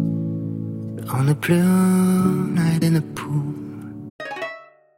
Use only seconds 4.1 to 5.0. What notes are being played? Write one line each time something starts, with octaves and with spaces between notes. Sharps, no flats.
D#5
C#5
G#5
F#4
E5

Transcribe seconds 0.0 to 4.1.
On a blue night in the pool,